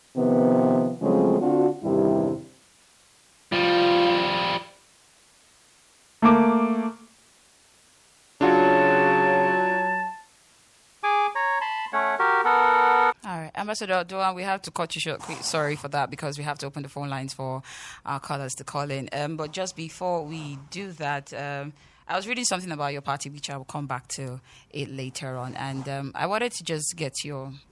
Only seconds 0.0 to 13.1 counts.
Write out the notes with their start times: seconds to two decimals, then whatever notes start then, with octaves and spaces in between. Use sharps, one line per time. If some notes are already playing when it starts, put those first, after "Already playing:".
0.17 C3 D#3 F3 B3
1.02 C#3 F3 F#3 G#3 A3 C4
1.40 D3 C4 D4 F4 F#4
1.84 E2 G2 C3 D#3 G3 E4
3.52 F3 G3 F4
6.22 A3 A#3 D6
8.41 C#3 F#3 D4 F4 F#4 A5
11.03 G#4 G#5 D6
11.35 C#5 A#5
11.61 A5 B5 C6
11.93 A3 C#4 C#5 F#5
12.19 F#4 G4 A#4
12.45 B3 A4 A#4 F#5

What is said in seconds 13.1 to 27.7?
All right, Ambassador Doan, we have to cut you short. Sorry for that because we have to open the phone lines for our callers to call in. Um, but just before we do that, um, I was reading something about your party, which I will come back to it later on, and um, I wanted to just get your